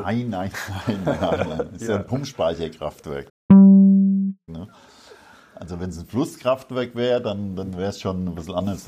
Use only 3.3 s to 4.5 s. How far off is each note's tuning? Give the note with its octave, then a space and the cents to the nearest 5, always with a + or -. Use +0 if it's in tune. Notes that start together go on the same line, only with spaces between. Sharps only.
G3 -15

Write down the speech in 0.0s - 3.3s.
Nein, nein, nein, nein, nein. Das ist ja. ein Pumpspeicherkraftwerk.